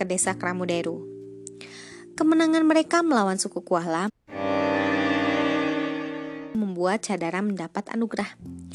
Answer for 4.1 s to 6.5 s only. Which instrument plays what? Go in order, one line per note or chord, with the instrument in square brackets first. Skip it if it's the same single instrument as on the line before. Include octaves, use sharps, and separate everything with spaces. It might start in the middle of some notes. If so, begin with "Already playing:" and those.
[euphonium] G2 [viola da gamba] D#3 C#4 [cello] D4